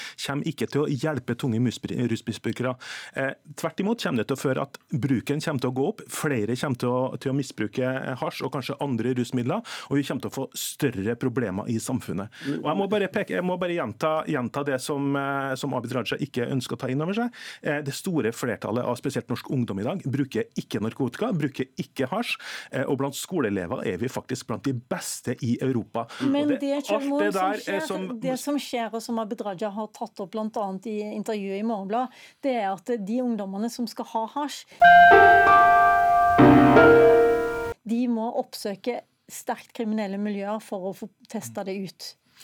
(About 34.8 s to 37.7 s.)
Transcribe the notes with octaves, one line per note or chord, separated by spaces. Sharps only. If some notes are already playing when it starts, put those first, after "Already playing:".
F5 G6
G4 A4
D6
C2 B2 D4
E4 A#4 F6